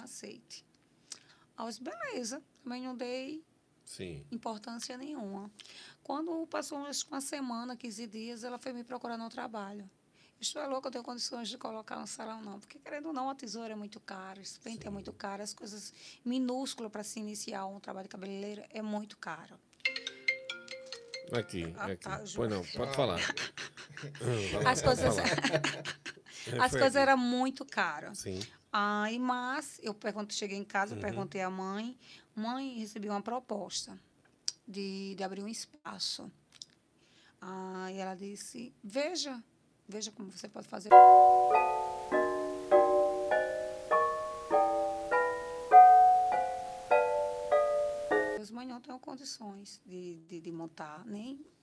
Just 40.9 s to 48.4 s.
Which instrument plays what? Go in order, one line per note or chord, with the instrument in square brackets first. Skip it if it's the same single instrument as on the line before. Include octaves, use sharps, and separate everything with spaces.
[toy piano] F#4 B4 D5 F#5 B5
A4 C5 F5 A5
D4 F#4 A#4 D#5
D#4 F#4 A#4 D5 G5
C5 D#5 G#5
A#4 D#5 G#5 C#6
E4 A4 D5 G5
B4 E5 G#5 B5
A4 C#5 F#5
C5 F5 G#5
B4 D5 F5 A5
A4 D5 F5
D#4 G#4 C5 E5